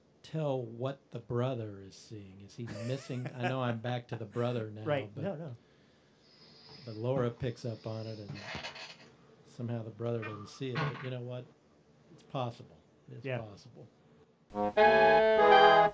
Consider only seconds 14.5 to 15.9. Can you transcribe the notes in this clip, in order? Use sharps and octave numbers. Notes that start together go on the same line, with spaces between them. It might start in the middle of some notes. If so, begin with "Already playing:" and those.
G#2
D#2 A3 G#5
E3 G#3 G#4
G5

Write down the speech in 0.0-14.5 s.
tell what the brother is seeing. Is he missing? I know I'm back to the brother now, right but no no but Laura picks up on it, and somehow the brother doesn't see it. But you know what? It's possible. It is Yeah. possible.